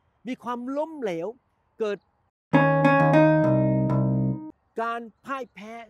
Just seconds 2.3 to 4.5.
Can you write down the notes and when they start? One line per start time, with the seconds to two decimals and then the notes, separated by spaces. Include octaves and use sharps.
2.53 D#2 C#4
2.85 C#4
3.00 D#2
3.13 D#4
3.44 C2
3.90 C2